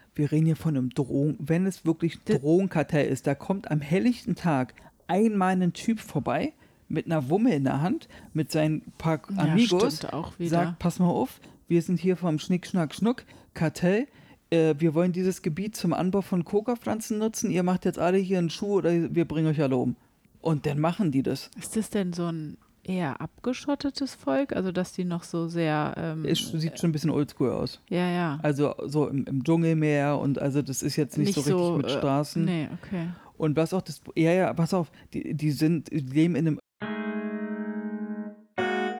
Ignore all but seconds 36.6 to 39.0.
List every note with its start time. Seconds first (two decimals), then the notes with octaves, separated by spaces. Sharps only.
36.82 G#3 A3 D#4
38.58 G#3 A#3 D#4 F#4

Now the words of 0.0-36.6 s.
Wir reden hier von einem Drogen, wenn es wirklich D- Drogenkartell ist, da kommt am helllichten Tag einmal ein Typ vorbei mit einer Wumme in der Hand, mit seinen paar Amigos, auch wieder. sagt, pass mal auf, wir sind hier vom Schnick, Schnack, Schnuck, Kartell, äh, wir wollen dieses Gebiet zum Anbau von Coca-Pflanzen nutzen, ihr macht jetzt alle hier einen Schuh oder wir bringen euch alle um. Und dann machen die das. Ist das denn so ein eher abgeschottetes Volk? Also, dass die noch so sehr. Ähm, Es sieht schon ein bisschen oldschool aus. ja, ja. Also so im, im Dschungelmeer und also das ist jetzt nicht, so richtig mit äh, Straßen. Nee, okay. Und was auch das, ja, ja, pass auf, die, die sind, die leben in, einem,